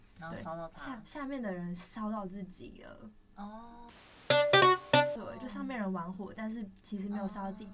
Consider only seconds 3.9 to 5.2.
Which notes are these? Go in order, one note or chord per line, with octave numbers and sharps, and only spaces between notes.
D4
G4
F#4
D4